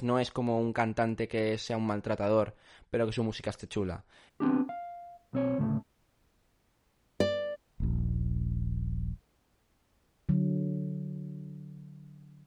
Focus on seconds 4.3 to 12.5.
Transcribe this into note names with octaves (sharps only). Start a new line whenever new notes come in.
B3 C4 D4 G4
F5
B1 C4 C#5
D2 A2 C#3 A3
D5
D#1 A#1
D3 F#3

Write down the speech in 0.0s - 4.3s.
No es como un cantante que sea un maltratador, pero que su música esté chula.